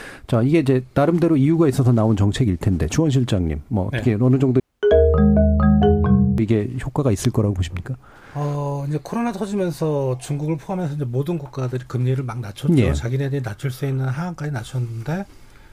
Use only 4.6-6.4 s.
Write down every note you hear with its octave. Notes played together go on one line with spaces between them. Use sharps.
G#4
D#2 A#4
D#3 G#3
D#2
D#3 G#3
F2 G#4
C3 G3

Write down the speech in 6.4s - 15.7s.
이게 효과가 있을 거라고 보십니까? 어, 이제 코로나 터지면서 중국을 포함해서 이제 모든 국가들이 금리를 막 낮췄죠. 예. 자기네들이 낮출 수 있는 하한까지 낮췄는데,